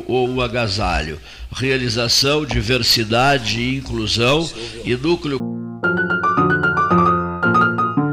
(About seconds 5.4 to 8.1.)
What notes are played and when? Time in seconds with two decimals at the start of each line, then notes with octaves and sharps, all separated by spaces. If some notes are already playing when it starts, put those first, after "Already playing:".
Already playing: A#2 F3
5.83 F#2 F3 F6
5.97 F#6
6.10 F6
6.23 D6
6.37 F2 D3 F#3 D#6
6.50 F#6
6.63 F6
6.77 D6
6.90 F2 F3 D#6
6.98 D6
7.05 D#6
7.43 A#2 F3 F6
7.54 D#6
7.61 F6
7.78 D#6
7.97 D3